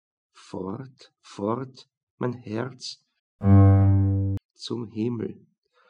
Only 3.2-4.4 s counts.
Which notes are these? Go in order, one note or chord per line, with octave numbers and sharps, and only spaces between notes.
G2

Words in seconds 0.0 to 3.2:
Fort, fort, mein Herz